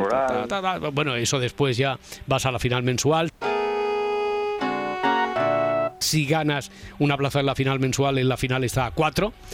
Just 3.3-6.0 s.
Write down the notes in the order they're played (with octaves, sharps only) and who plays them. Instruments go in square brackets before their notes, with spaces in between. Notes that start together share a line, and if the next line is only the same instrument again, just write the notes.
[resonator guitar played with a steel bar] A3 B3 A#4 [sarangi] G#4
[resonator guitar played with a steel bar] D3 G#3 C4 [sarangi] F#4
[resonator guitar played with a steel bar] A#3 C#4 G#4 [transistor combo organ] F#5 A#5
[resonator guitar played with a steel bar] A#2 D3 [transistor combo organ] E5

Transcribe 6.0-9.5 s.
Si ganas una plaza en la final mensual, en la final está a cuatro.